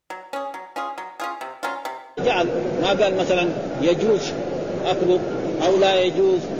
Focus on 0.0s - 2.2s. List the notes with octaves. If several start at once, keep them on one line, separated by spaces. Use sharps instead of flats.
F#3
C#4 G#4
F#3
C#4 F4 G#4
F#3
C#4 F4 G#4
C3
F#3 C#4 F4
C3